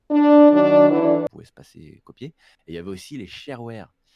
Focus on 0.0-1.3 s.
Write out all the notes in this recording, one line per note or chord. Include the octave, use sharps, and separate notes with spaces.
D4
D#3 F#3 D4
D3 E3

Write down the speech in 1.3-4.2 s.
pouvait se passer copier. Et il y avait aussi les shareware.